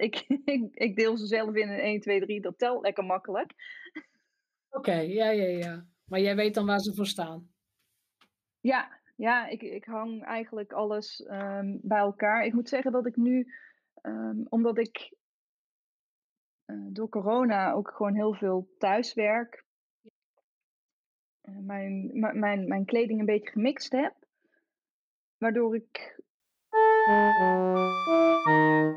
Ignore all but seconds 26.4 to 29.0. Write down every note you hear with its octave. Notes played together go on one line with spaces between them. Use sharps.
A4 A5
G#3
F#3
D6
E4
D#3 A#5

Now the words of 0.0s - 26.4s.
Ik, ik, ik deel ze zelf in een 1, 2, 3. Dat telt lekker makkelijk. Oké, ja, ja, ja. Maar jij weet dan waar ze voor staan. Ja, ja ik, ik hang eigenlijk alles ehm, bij elkaar. Ik moet zeggen dat ik nu, ehm, omdat ik eh, door corona ook gewoon heel veel thuis werk, eh, mijn, mijn, mijn kleding een beetje gemixt heb. Waardoor ik